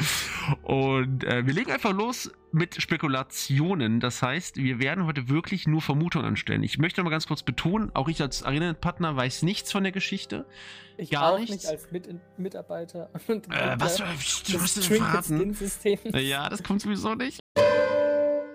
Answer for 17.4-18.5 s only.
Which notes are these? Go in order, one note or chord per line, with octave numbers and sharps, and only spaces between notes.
D4 B4 C5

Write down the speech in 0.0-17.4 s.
Und äh, wir legen einfach los mit Spekulationen. Das heißt, wir werden heute wirklich nur Vermutungen anstellen. Ich möchte mal ganz kurz betonen, auch ich als Arena-Partner weiß nichts von der Geschichte. Ich Gar auch nichts. nicht als Mit Mitarbeiter. Und äh, was du hast verraten? Ja, das kommt sowieso nicht.